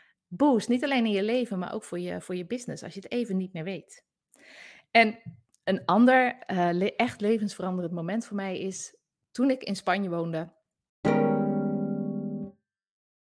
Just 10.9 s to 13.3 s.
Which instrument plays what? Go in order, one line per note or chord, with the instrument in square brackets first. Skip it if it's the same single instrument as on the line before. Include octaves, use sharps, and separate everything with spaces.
[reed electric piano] D#3 G#3 B3 [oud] G3 C#4 A#4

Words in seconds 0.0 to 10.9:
boost. Niet alleen in je leven, maar ook voor je, voor je business, als je het even niet meer weet. En een ander uh, echt levensveranderend moment voor mij is toen ik in Spanje woonde.